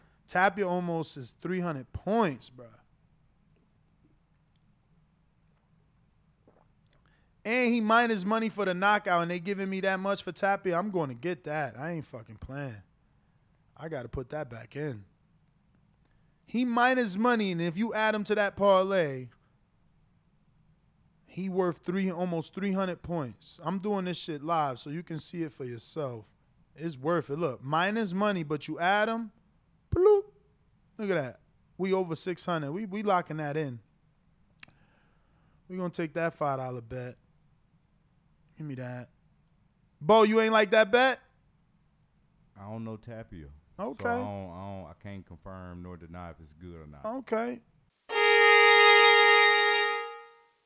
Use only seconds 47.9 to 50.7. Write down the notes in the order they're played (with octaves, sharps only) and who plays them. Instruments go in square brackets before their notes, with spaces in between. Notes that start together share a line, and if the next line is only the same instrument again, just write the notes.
[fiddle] G#4 A#4